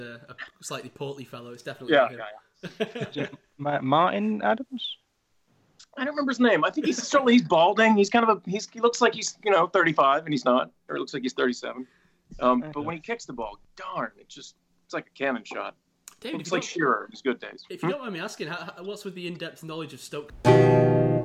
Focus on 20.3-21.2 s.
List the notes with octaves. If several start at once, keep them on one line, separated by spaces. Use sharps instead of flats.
B2 D#3 F3 G4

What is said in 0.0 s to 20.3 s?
uh, a slightly portly fellow. It's definitely Yeah. not him. yeah, yeah. Martin Adams. I don't remember his name. I think he's certainly he's balding. He's kind of a he's he looks like he's you know 35 and he's not, or it looks like he's 37. Um, but when he kicks the ball, darn, it just it's like a cannon shot. David, It's like don't, Shearer in his good days. if you don't mind me asking, how, how- what's with the in-depth knowledge of Stoke